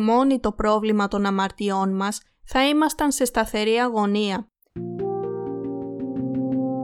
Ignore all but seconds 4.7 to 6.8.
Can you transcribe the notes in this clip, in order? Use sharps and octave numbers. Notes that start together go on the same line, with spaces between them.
A#2 F3 A#3 F4
G4
A#4
C#4
C#4
C#4
C4
C3 G3 A#3 C4
C4
C4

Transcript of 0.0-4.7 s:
μόνοι το πρόβλημα των αμαρτιών μας, θα ήμασταν σε σταθερή αγωνία.